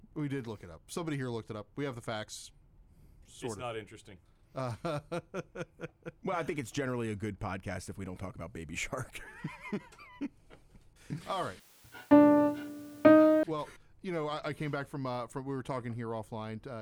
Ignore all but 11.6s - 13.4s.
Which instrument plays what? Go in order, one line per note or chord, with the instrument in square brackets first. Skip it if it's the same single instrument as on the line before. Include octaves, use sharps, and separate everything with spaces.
[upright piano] D4
D#4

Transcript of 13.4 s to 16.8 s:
Well, you know, I, I came back from uh, from we were talking here offline, uh,